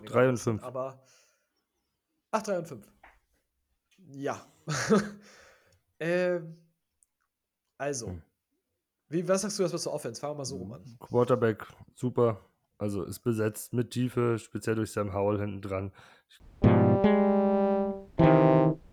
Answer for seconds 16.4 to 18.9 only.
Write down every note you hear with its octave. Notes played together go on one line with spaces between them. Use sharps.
G#2 B2 F3 G3
G#3
C3 D#3 E3